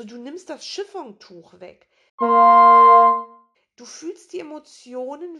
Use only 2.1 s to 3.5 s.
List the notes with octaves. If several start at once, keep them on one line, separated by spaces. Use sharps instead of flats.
A#3 C6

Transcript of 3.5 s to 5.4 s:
Du fühlst die Emotionen,